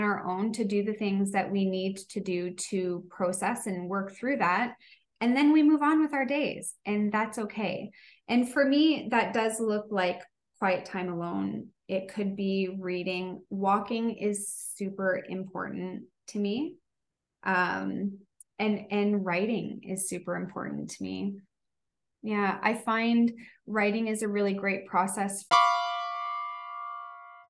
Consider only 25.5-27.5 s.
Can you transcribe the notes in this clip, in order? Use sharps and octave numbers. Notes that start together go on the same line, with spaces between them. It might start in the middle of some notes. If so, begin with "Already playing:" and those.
F5 B5 C#6 D6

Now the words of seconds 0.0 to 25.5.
our own to do the things that we need to do to process and work through that. And then we move on with our days and that's okay. And for me that does look like quiet time alone. It could be reading. Walking is super important to me. Um and and writing is super important to me yeah i find writing is a really great process